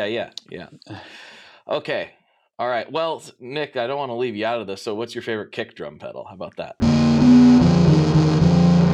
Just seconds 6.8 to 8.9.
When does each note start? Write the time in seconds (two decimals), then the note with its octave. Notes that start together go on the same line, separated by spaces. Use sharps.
6.82 F2 D3 A#3
7.22 B3
7.61 F2 D3 F3
7.88 D#3
8.14 D#3
8.41 F2 D3 F3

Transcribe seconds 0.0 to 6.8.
yeah, yeah. Okay. All right. Well, Nick, I don't want to leave you out of this. So, what's your favorite kick drum pedal? How about that?